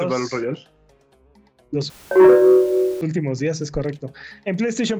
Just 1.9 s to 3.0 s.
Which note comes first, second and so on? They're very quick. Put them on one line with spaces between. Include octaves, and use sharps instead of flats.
C#5 F#4 E4 D5 B4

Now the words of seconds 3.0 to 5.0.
últimos días, es correcto. En PlayStation